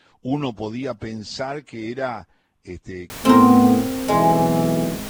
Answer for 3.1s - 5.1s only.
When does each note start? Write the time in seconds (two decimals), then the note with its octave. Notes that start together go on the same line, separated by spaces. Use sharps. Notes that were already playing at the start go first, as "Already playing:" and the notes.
3.25 A2 B3 C4 A#4
4.08 B1 E3 G#3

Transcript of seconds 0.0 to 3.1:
uno podía pensar que era este,